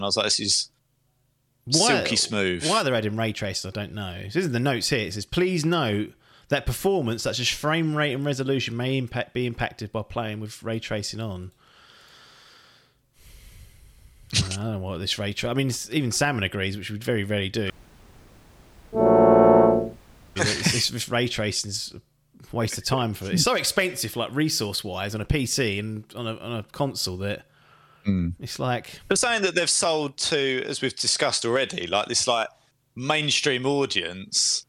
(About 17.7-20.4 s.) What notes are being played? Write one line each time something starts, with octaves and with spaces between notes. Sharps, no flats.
A#1 F#3 A3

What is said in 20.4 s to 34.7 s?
This, this ray tracing is waste of time for it. It's so expensive, like resource wise, on a PC and on a, on a console that mm. it's like. But saying that they've sold to, as we've discussed already, like this like mainstream audience.